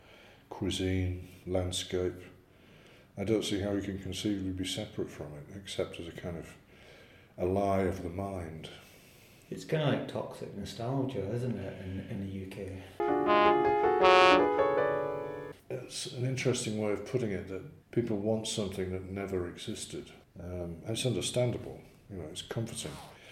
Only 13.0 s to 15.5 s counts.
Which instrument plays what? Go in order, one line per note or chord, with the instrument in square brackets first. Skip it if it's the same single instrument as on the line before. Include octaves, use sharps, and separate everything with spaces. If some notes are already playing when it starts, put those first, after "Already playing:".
Already playing: [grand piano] F4 G#4
D4 F#4
[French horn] G#3 [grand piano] F4
[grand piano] F4 G#4
F4 G#4
F#4 A4
[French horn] F#3 [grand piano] F4 G#4
[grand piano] F4
D4
G#4 B4
A4 C#5
B4 D5